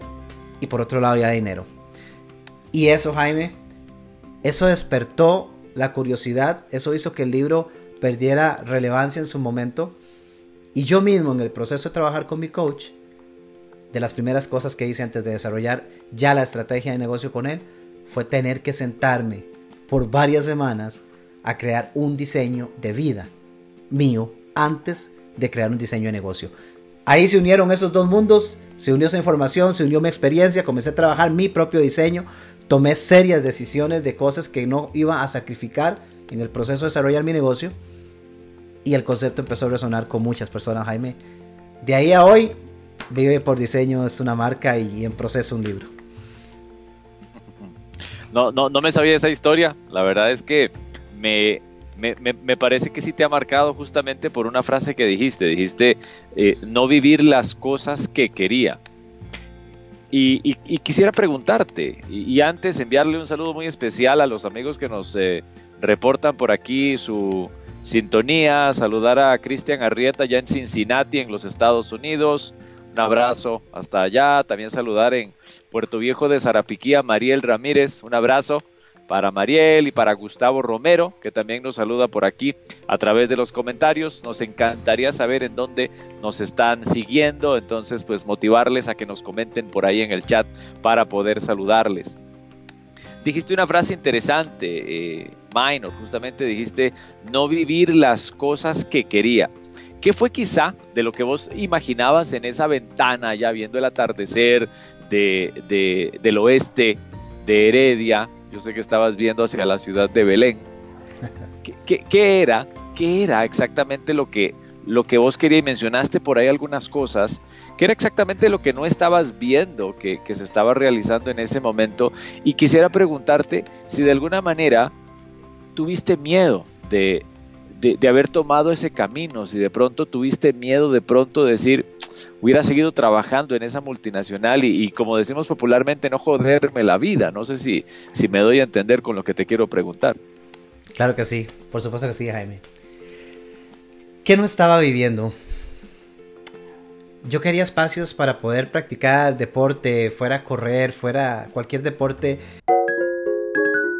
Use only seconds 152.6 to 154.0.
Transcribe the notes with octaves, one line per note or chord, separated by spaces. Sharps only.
F4 A#4 C#5 F#5
G#6
F4 C5
F4 G#4 C5
D#4 G#4 C#5 G#6
G#6
F#6
F4